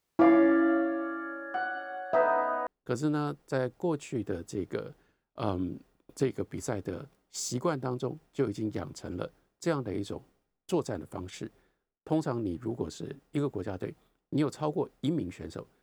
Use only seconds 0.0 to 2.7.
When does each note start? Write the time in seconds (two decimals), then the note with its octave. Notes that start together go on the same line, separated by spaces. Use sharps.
0.19 C#4 E4 C#5 D5 F5
1.54 F#5
2.13 B3 D#4 E5